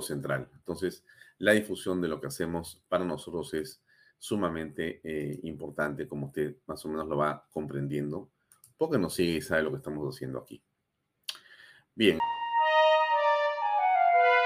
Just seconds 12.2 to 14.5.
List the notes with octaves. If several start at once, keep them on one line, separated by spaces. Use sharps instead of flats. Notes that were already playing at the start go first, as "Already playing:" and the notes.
Already playing: A#5
D#5
D5
A#5
G#5
F#5
F5
B4 F5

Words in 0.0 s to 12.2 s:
central. Entonces, la difusión de lo que hacemos para nosotros es sumamente eh, importante, como usted más o menos lo va comprendiendo, porque nos sigue y sabe lo que estamos haciendo aquí. Bien,